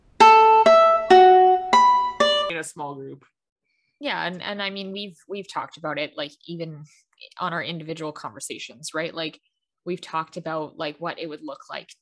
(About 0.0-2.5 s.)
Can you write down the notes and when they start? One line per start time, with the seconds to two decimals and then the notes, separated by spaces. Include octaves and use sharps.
0.20 A4
0.66 E5
1.10 F#4
1.73 B5
2.20 D5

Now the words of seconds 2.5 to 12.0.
in a small group. Yeah. And, and I mean, we've, we've talked about it, like even on our individual conversations, right? Like we've talked about like what it would look like